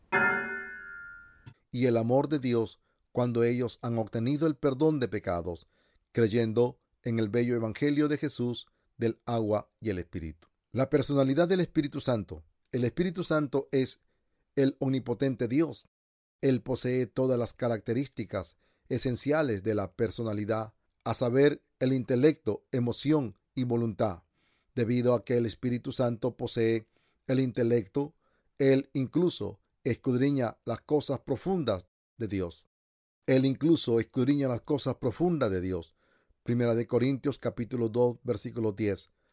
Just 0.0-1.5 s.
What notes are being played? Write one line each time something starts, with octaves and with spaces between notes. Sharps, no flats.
F6 F#6 G#6 A6 C7 D#7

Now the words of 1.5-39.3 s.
y el amor de Dios cuando ellos han obtenido el perdón de pecados, creyendo en el bello Evangelio de Jesús del agua y el Espíritu. La personalidad del Espíritu Santo. El Espíritu Santo es el omnipotente Dios. Él posee todas las características esenciales de la personalidad, a saber, el intelecto, emoción y voluntad. Debido a que el Espíritu Santo posee el intelecto, él incluso escudriña las cosas profundas de Dios. Él incluso escudriña las cosas profundas de Dios. Primera de Corintios capítulo 2 versículo 10.